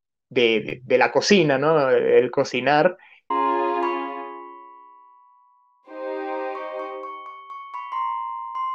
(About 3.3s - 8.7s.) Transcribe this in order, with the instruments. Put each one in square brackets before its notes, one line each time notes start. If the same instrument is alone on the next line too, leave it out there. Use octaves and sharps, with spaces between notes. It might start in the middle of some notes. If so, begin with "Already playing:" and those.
Already playing: [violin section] C#4 F4 G#4 [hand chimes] A#5 C6
[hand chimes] B5 C#6
[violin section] D#4 G4 C5
[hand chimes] C#6
C#6
C#6
C#6
C#6
B5 C#6
A#5 C6
C6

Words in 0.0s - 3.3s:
de, la cocina, ¿no? El cocinar,